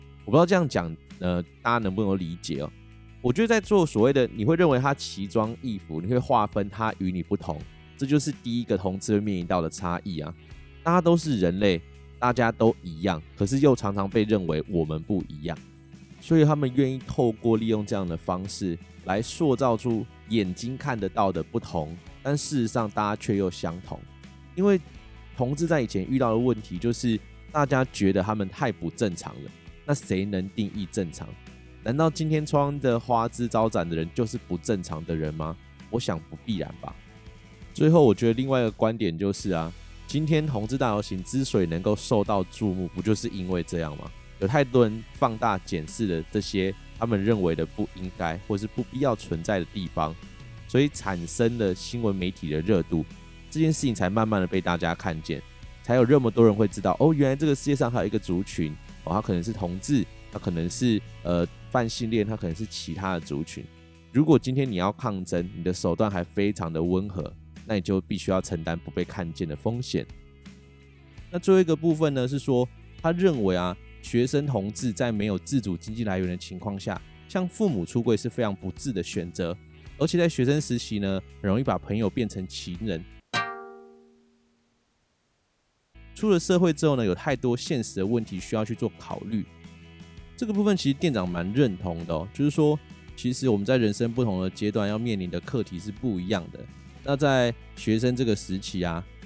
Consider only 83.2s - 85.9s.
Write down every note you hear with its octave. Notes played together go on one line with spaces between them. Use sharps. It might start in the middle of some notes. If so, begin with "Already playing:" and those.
A#3 G4 A#4 G5